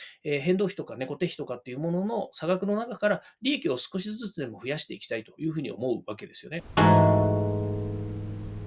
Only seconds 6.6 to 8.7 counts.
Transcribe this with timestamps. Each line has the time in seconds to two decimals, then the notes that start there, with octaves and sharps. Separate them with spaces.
6.77 G#2 E3 G#3 A3 F#4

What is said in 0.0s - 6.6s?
えー、変動費とかね、固定費とかっていうものの差額の中から利益を少しずつでも増やしていきたいというふうに思うわけですよね。